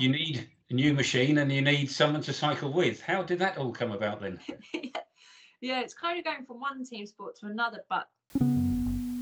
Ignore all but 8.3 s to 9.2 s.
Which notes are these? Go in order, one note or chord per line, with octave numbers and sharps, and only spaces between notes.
C#4
C#3 B3
F#2
F#1
F#1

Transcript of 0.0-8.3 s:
you need a new machine and you need someone to cycle with. How did that all come about then? yeah. yeah, it's kind of going from one team sport to another, but